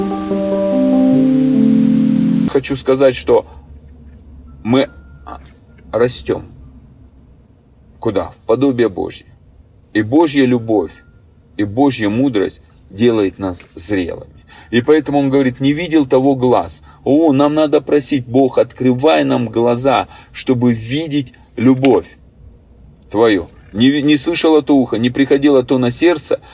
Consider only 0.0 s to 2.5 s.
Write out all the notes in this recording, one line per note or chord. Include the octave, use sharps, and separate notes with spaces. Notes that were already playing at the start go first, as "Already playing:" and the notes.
Already playing: G3 D#4 G4
G4
G3
G3
C4
C4
D3
D3
A3
F3
D3
F3